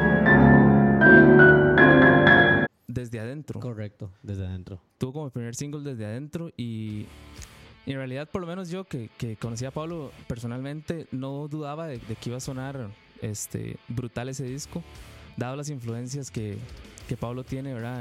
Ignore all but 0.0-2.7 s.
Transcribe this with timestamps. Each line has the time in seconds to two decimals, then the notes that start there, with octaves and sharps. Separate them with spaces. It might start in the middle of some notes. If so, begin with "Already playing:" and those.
Already playing: D2 D3 F3 G#3 G#6
0.26 C#2 C#3 F3 G#3 B3 A6
1.01 D2 D3 F#3 B3 E4 G6
1.39 F#6
1.77 D3 G3 C4 F4 G#6
2.02 G#6
2.27 G#6